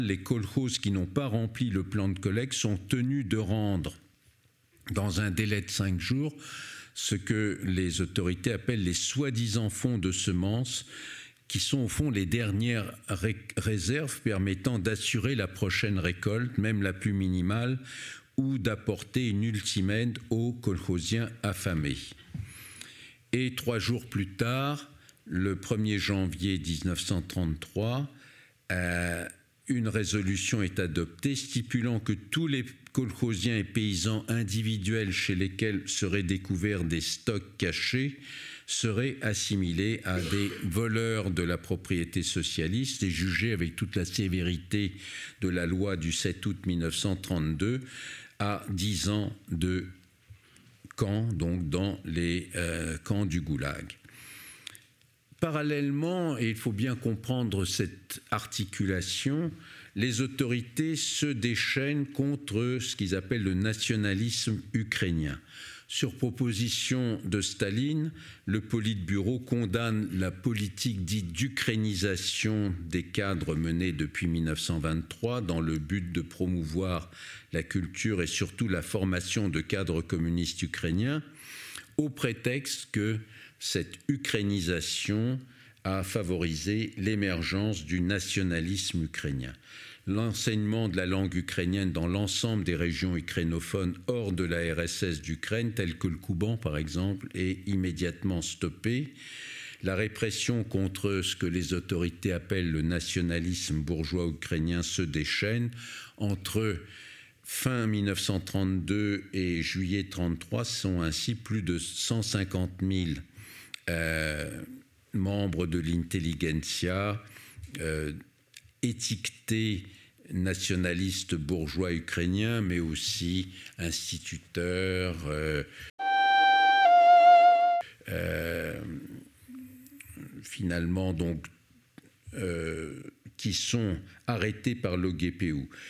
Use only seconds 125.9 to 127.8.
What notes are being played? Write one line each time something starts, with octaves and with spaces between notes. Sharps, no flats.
G5
F5